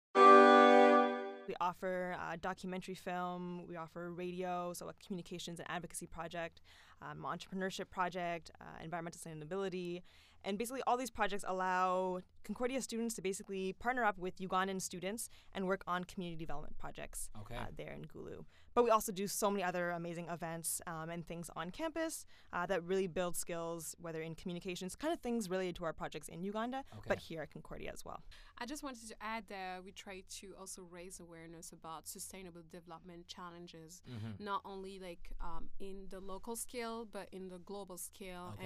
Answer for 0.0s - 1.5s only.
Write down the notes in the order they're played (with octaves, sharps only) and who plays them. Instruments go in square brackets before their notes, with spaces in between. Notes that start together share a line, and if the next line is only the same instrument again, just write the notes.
[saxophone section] B3 D4 G4